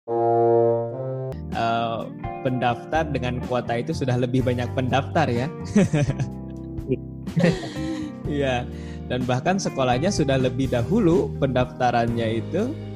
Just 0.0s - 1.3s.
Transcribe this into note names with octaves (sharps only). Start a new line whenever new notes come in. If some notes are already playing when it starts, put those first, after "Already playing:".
A#2
C3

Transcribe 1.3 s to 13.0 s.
uh, pendaftar dengan kuota itu sudah lebih banyak pendaftar ya. Iya. Dan bahkan sekolahnya sudah lebih dahulu pendaftarannya itu